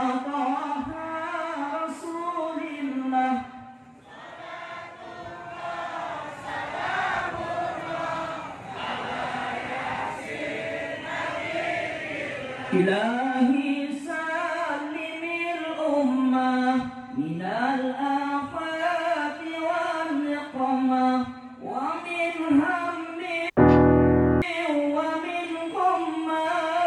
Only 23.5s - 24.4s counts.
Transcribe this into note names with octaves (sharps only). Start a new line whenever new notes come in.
E2 B2 B3 D4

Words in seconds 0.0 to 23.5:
طه إلهي سلم الأمة من الآفات والنقمة ومن هم